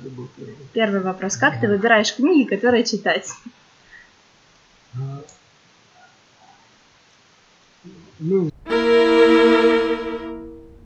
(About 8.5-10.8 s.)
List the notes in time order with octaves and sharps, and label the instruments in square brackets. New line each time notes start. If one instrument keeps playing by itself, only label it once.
[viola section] A#3 E4 A#4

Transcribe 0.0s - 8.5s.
забыл первый. Первый вопрос. Как ты Мгм. выбираешь книги, которые читать? Мы